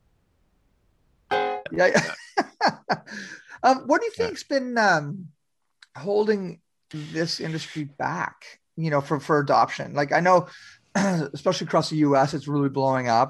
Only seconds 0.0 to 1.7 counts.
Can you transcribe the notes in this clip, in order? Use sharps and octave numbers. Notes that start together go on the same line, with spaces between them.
G#4 C5 F#5 G5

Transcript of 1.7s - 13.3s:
yeah. yeah. um, what do you think's yeah. been um, holding this industry back? You know, for for adoption. Like I know especially across the U.S., it's really blowing up.